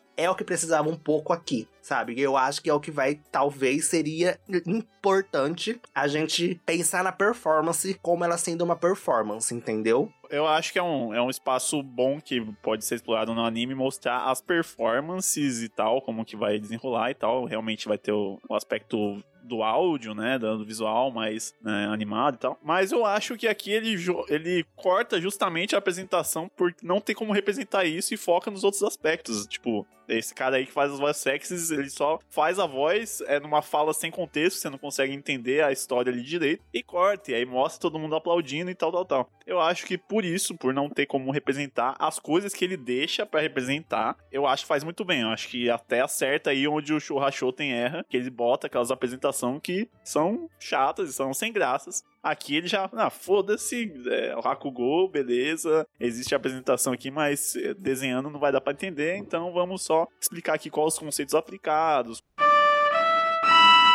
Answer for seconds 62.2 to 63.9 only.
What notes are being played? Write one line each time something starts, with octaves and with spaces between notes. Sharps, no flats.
D5
E5
B5 E6